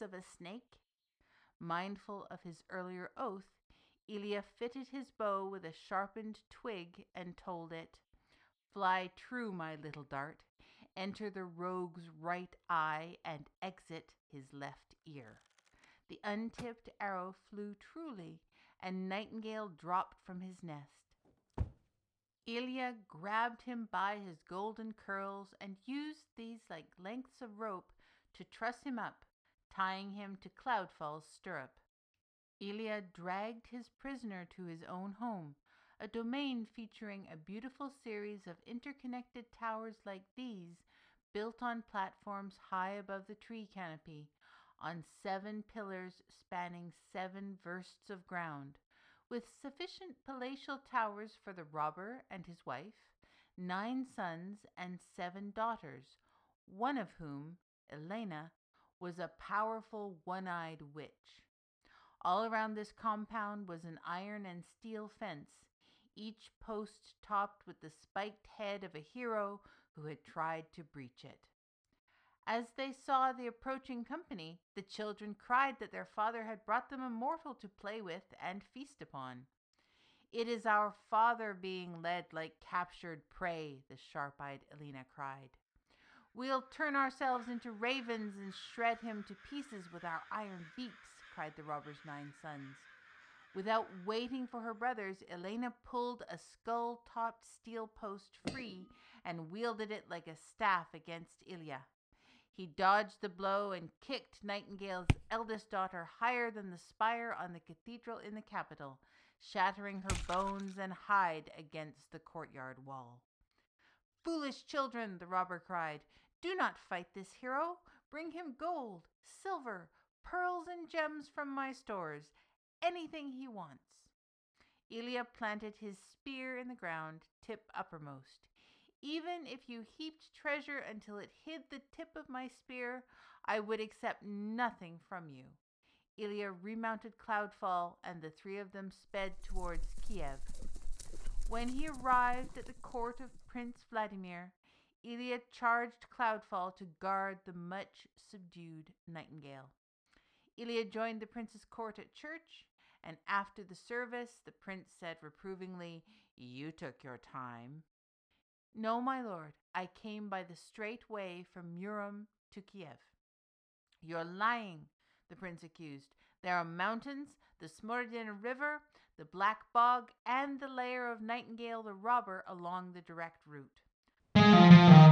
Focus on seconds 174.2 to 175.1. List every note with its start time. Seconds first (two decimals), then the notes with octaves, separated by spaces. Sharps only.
174.36 G#3
174.53 F3
174.71 F3
174.88 D#3